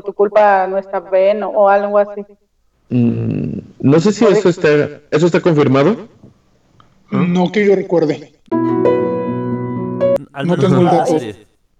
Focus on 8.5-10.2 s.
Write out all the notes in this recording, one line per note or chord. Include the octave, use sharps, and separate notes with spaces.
B2 E4
F#4
F#3
B4
F#3
B2
B2
F#3
C#5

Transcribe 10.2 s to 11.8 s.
Al No tengo en el dato. serie.